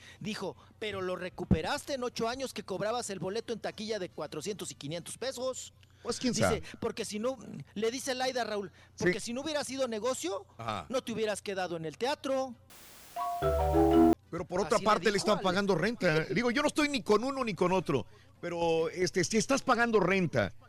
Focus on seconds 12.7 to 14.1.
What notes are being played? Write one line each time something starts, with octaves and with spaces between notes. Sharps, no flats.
F5 B5 C#6
D2 D3 G4 B4 E5 E6
D5 F#5 A#5
E4 G#4 F5 G5 G#5
B3 E4 G#4 F5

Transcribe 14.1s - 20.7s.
Pero por otra Así parte le, están pagando renta. Digo, yo no estoy ni con uno ni con otro, pero este, si estás pagando renta